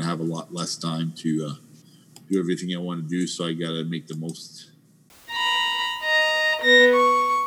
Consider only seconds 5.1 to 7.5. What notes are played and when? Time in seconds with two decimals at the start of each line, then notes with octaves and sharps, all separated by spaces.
5.31 A#5 B5
6.04 D#5 A#5
6.63 B3 A#6
6.94 C#6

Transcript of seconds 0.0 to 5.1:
to have a lot less time to uh, do everything I want to do. So I got to make the most